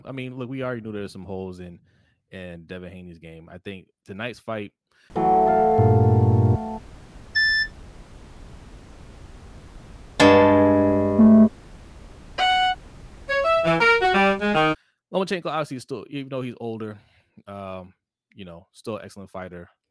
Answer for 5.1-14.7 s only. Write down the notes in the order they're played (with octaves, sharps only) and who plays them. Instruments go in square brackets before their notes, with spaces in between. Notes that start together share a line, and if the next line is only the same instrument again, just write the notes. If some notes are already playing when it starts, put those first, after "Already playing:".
[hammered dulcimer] E3 F#3 A3
A4 F5 F#5
[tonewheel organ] G2 A#2
[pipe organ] A6
[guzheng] G2 G#3 A5
[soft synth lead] A3
[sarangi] F#5
[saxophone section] C#5
E5
E3
A#4
F#4
G3
G#3
D#3